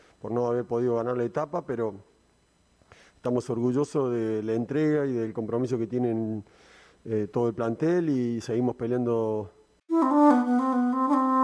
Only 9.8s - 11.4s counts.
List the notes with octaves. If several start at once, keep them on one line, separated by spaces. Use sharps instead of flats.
E4
C4
D4
B3
B3
C4
B3
C4
D4
C4